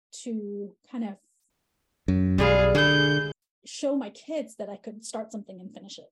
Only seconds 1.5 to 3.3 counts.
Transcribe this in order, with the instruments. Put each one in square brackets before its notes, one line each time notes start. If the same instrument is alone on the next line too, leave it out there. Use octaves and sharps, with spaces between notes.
[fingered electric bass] F#2
[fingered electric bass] B1 [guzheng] G3 G#3 E4 [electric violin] G#4 F5
[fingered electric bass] D3 [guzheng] E4 G#4 [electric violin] G6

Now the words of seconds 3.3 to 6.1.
show my kids that I could start something and finish it.